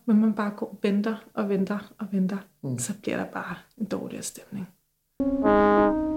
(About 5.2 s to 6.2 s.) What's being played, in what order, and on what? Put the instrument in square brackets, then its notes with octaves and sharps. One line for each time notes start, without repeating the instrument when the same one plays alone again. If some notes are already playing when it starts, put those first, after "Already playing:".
Already playing: [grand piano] C4 C#4
[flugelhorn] G#3 [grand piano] D#4
[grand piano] D#4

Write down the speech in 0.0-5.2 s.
Men man bare går og venter og venter og venter. Mm. Så bliver der bare en dårligere stemning.